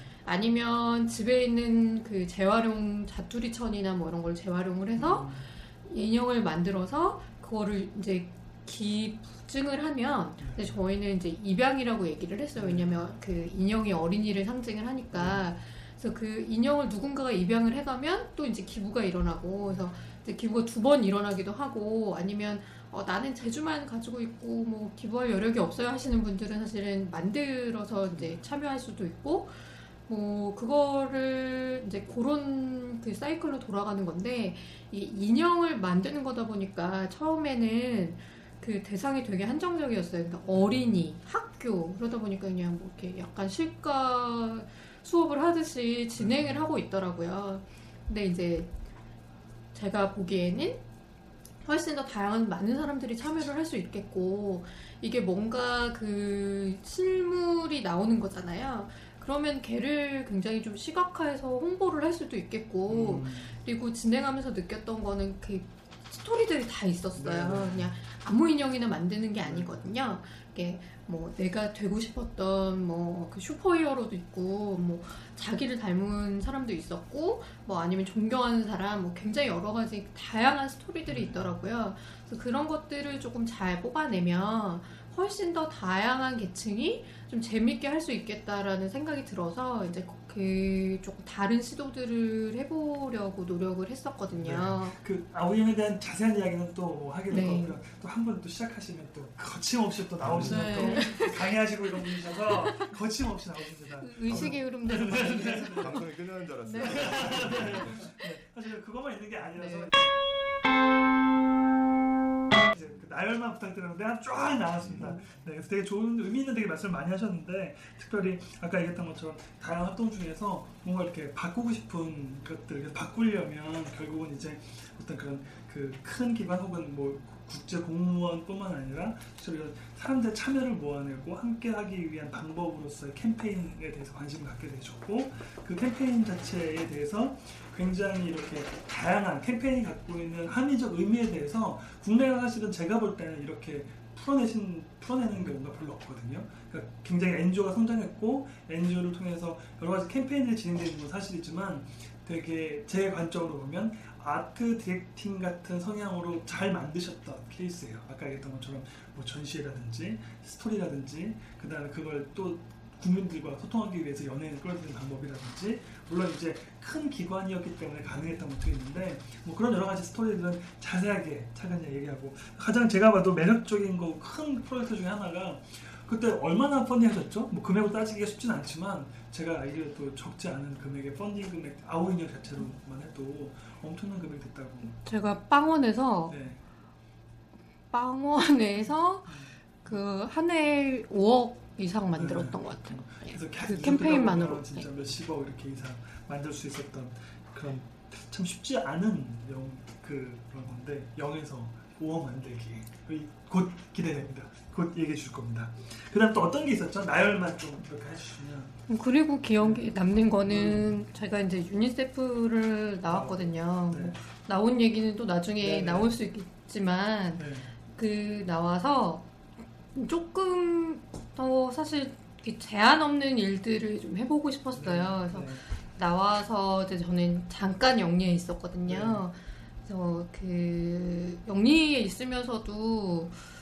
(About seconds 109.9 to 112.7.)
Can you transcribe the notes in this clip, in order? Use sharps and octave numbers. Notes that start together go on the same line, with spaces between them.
C#5
C4 A4 C5
G#3 G#4 E5 C#6 D6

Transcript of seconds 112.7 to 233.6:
이제 그 나열만 부탁드렸는데 한쫙 나왔습니다. 네, 그래서 되게 좋은 의미 있는 되게 말씀을 많이 하셨는데 특별히 아까 얘기했던 것처럼 다양한 활동 중에서 뭔가 이렇게 바꾸고 싶은 것들 을 바꾸려면 결국은 이제 어떤 그런 그 큰 기반 혹은 뭐 국제 공무원뿐만 아니라 저희가 사람들 참여를 모아내고 함께하기 위한 방법으로서의 캠페인에 대해서 관심을 갖게 되셨고 그 캠페인 자체에 대해서 굉장히 이렇게 다양한 캠페인이 갖고 있는 함의적 의미에 대해서 국내가 사실은 제가 볼 때는 이렇게 풀어내신 풀어내는 경우가 별로 없거든요. 그러니까 굉장히 NGO가 성장했고 NGO를 통해서 여러 가지 캠페인들이 진행되는 건 사실이지만 되게 제 관점으로 보면 아트 디렉팅 같은 성향으로 잘 만드셨던 케이스예요. 아까 얘기했던 것처럼 뭐 전시회라든지 스토리라든지 그다음에 그걸 또 국민들과 소통하기 위해서 연예인을 끌어들이는 방법이라든지 물론 이제 큰 기관이었기 때문에 가능했던 것도 있는데 뭐 그런 여러 가지 스토리들은 자세하게 차근히 얘기하고 가장 제가 봐도 매력적인 거 큰 프로젝트 중에 하나가 그때 얼마나 펀딩하셨죠? 뭐 금액으로 따지기가 쉽진 않지만 제가 알기로 적지 않은 금액의 펀딩 금액 아우인형 자체로만 해도 엄청난 금액이 됐다고. 제가 빵원에서 네. 빵원에서 그 한 해에 5억 이상 만들었던 것 같아요. 그래서 그 캠페인만으로. 네. 진짜 몇십억 이렇게 이상 만들 수 있었던 그런 참 쉽지 않은 영, 그, 그런 건데 0에서 5억 만들기 곧 기대됩니다. 곧 얘기해 줄 겁니다. 그 다음 또 어떤 게 있었죠? 나열만 좀 이렇게 해주시면 그리고 기억에 남는 거는 제가 이제 유니세프를 나왔거든요. 네. 뭐 나온 얘기는 또 나중에 네네. 나올 수 있겠지만 네. 그 나와서 조금 더 사실 제한 없는 일들을 좀 해보고 싶었어요. 그래서 네. 나와서 이제 저는 잠깐 영리에 있었거든요. 그래서 그 영리에 있으면서도